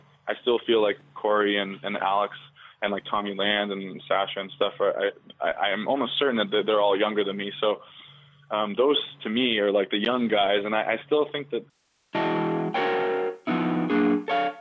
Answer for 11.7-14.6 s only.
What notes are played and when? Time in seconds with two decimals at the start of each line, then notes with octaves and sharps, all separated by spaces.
12.15 E3 G#3 E4 F#4 D#5 A5
12.74 F#4 A#4 C5 C#5 G5
13.47 F3 F#3 B3 D#4 E4
13.90 F#2 A#3 D4 G#4
14.28 A4 C#5 F5